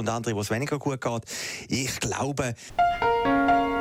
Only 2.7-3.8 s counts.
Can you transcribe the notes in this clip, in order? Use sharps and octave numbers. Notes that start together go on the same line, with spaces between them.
F5
A#4
C#4
F5